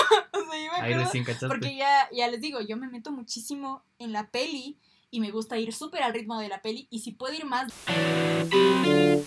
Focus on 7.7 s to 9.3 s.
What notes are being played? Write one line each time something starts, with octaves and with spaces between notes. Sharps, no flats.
E3 F#3 D4
F#3 C4 G4 B5
D3 F4